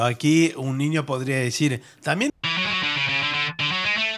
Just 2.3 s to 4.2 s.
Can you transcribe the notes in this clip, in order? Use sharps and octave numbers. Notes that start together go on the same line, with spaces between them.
E3
F#3
G#3
F#3
D3
C#3
C#3
D3
D3
D3
F#3
G#3
A3